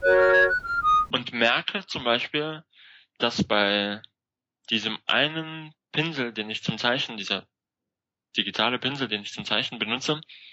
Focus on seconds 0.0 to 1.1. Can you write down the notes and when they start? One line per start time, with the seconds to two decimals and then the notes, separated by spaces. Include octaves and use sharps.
0.02 F#4 A#4 C#5 F#6
0.17 F6
0.33 G#6
0.48 F#6
0.63 F6
0.83 D#6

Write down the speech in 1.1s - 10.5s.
und merke zum Beispiel, dass bei diesem einen Pinsel, den ich zum Zeichnen, dieser digitale Pinsel, den ich zum Zeichnen benutze,